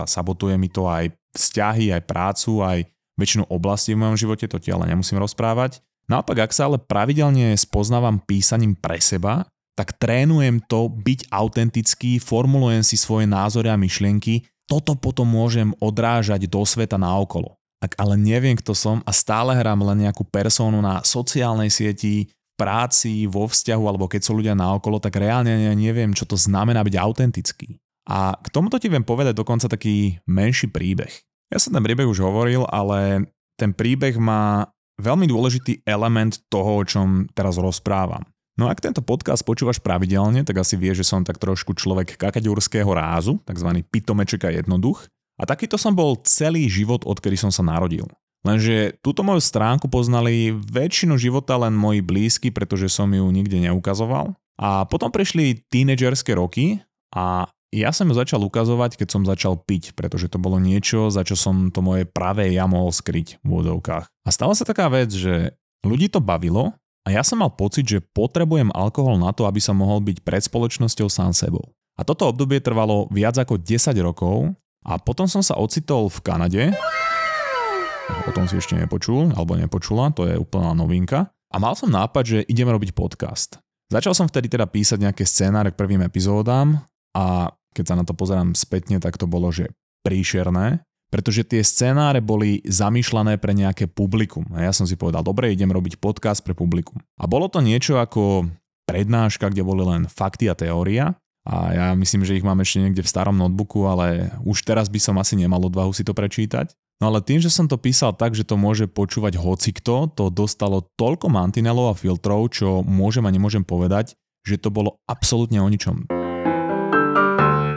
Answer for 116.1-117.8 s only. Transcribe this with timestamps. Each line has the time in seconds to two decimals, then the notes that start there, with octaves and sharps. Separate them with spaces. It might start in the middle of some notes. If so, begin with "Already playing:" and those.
Already playing: F2
116.22 C4
116.45 E3
116.69 G3
116.92 D3 E6 G6
117.15 G3 D6 F6
117.38 D2 C6 E6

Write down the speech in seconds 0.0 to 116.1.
Sabotuje mi to aj vzťahy, aj prácu, aj väčšinu oblasti v mojom živote, to ti ale nemusím rozprávať. Naopak, ak sa ale pravidelne spoznávam písaním pre seba, tak trénujem to byť autentický, formulujem si svoje názory a myšlienky, toto potom môžem odrážať do sveta naokolo. Ak ale neviem, kto som a stále hrám len nejakú persónu na sociálnej sieti, práci, vo vzťahu alebo keď sú ľudia naokolo, tak reálne ja neviem, čo to znamená byť autentický. A k tomuto ti viem povedať dokonca taký menší príbeh. Ja som ten príbeh už hovoril, ale ten príbeh má veľmi dôležitý element toho, o čom teraz rozprávam. No ak tento podcast počúvaš pravidelne, tak asi vieš, že som tak trošku človek kakaďurského rázu, tzv. pitomeček a jednoduch. A takýto som bol celý život, odkedy som sa narodil. Lenže túto moju stránku poznali väčšinu života len moji blízky, pretože som ju nikde neukazoval. A potom prišli tínedžerské roky a ja som ju začal ukazovať, keď som začal piť, pretože to bolo niečo, za čo som to moje pravé ja mohol skryť v úvodovkách. A stala sa taká vec, že ľudí to bavilo a ja som mal pocit, že potrebujem alkohol na to, aby som mohol byť pred spoločnosťou sám sebou. A toto obdobie trvalo viac ako 10 rokov a potom som sa ocitol v Kanade, o tom si ešte nepočul, alebo nepočula, to je úplná novinka. A mal som nápad, že ideme robiť podcast. Začal som vtedy teda písať nejaké scénáre k prvým epizódám a keď sa na to pozerám spätne, tak to bolo, že príšerné, pretože tie scénáre boli zamýšľané pre nejaké publikum. A ja som si povedal, dobre, idem robiť podcast pre publikum. A bolo to niečo ako prednáška, kde boli len fakty a teória a ja myslím, že ich mám ešte niekde v starom notebooku, ale už teraz by som asi nemal odvahu si to prečítať. No ale tým, že som to písal tak, že to môže počúvať hocikto, to dostalo toľko mantinelov a filtrov, čo môžem a nemôžem povedať, že to bolo absolútne o ničom.